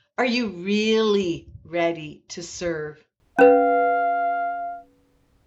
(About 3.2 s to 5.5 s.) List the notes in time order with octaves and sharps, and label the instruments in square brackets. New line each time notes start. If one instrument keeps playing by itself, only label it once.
[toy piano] C#4 B4 [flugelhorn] F5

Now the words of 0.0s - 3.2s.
are you really ready to serve